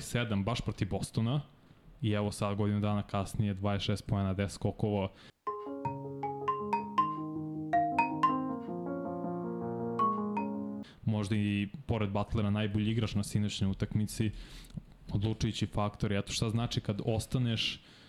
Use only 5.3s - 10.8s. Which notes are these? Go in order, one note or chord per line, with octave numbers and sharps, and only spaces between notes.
G#4 C6
C#4
C#3 A#5
G#4
G#4 G#5
G#4
C6
G#3
A#5
G#4
D#3 C6
D#3
D#3
D#3
D#3 F5
C4
A#5
D#3
C6
C4
A#3
F3
C#4
F3
F3
A#3
A#2
A#3
G#3 C#6
G#3
C#4 A#5
C#4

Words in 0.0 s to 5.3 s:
7 baš protiv Bostona, i evo sad godinu dana kasnije 26 pojena, 10 skokova,